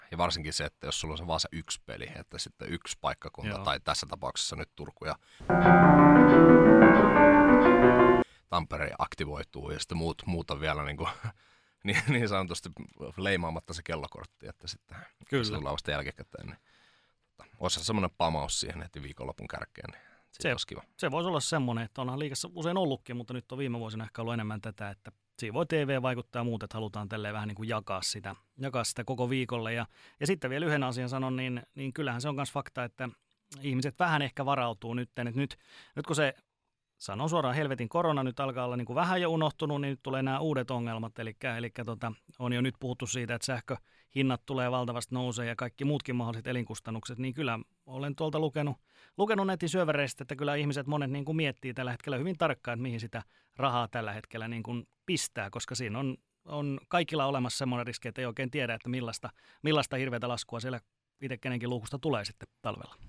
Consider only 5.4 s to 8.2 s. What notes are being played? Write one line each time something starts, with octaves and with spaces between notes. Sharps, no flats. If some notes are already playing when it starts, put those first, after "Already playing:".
F2
F2
D3
D3
B3
E3
B3
A2
B1
G#3
D4
D4
B3
F4
B2
F4